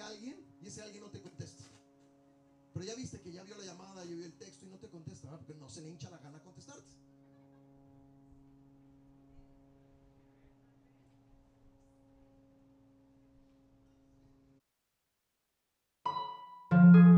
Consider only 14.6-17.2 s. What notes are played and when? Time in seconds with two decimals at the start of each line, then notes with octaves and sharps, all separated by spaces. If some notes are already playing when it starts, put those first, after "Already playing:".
16.05 B5
16.71 F3
16.94 G#4